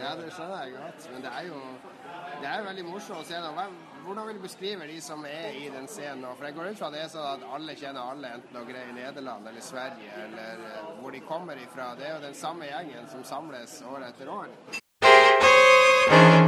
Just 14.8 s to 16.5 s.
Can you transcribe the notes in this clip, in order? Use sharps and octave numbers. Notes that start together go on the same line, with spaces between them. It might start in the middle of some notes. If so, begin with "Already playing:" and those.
G4 G#4 A#4 C5 E5 G5
C5 C#5 D#6
D#3 E3 C#4 D4 G#4 C5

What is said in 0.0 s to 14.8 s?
Ja, det skjønner jeg godt. Men det er jo det er veldig morsomt å se. det. Hvordan vil du beskrive de som er i den scenen nå? For jeg går ut fra det er sånn at alle kjenner alle, enten dere er i Nederland eller Sverige eller eh, hvor de kommer ifra. Det er jo den samme gjengen som samles år etter år.